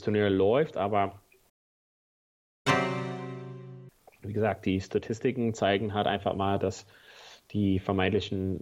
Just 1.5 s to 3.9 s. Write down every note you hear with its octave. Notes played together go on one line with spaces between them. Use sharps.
C3 F#3 G4 C5 D5 F#5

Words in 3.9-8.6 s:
wie gesagt, die Statistiken zeigen halt einfach mal, dass die vermeintlichen